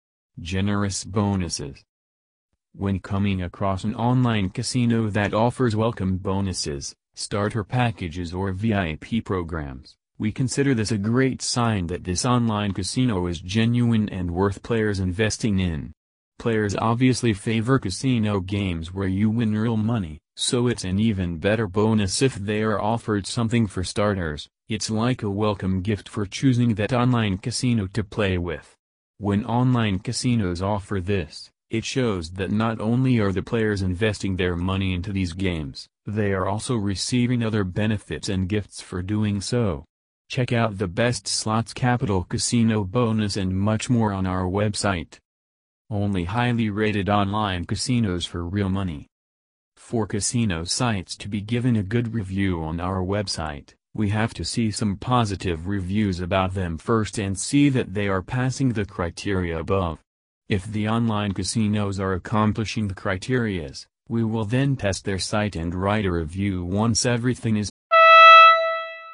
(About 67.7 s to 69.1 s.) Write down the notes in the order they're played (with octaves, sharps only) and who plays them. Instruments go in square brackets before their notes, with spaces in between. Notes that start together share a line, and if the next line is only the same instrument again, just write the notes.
[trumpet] E5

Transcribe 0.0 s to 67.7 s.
Generous bonuses When coming across an online casino that offers welcome bonuses, starter packages or VIP programs, we consider this a great sign that this online casino is genuine and worth players investing in. Players obviously favor casino games where you win real money, so it's an even better bonus if they are offered something for starters, it's like a welcome gift for choosing that online casino to play with. When online casinos offer this, it shows that not only are the players investing their money into these games, they are also receiving other benefits and gifts for doing so. Check out the best slots capital casino bonus and much more on our website. Only highly rated online casinos for real money. For casino sites to be given a good review on our website, we have to see some positive reviews about them first and see that they are passing the criteria above. If the online casinos are accomplishing the criterias, we will then test their site and write a review once everything is